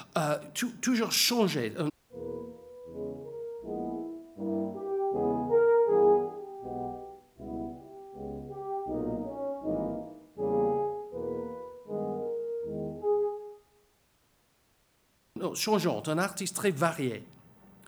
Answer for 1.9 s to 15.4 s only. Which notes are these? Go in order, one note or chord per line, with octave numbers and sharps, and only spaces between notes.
E2 B2 A#3 B4
B4
E2 C#3 G#3
A#4
A#1 A#2 G#3 B3 E4
G2 G3 A#3 E4
G4
E2 C#3 G#3 B3 G#4
A#4
G2 E3 G3 B3 G#4
G4
B1 B2 G#3 B3
C#2 B2 G3 B3 E4
G4
C#2 C#3 G#3 B3
G4
B1 A#2 A#3 D#4
C#4
G#1 G2 E3 A#3 D#4
E2 C#3 G3 A#3 G#4
E2 B2 A#3 B4
G2 D#3 G#3 B3 A#4
E2 D#3 G#3
G#4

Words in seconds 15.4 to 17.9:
changeant, un artiste très varié.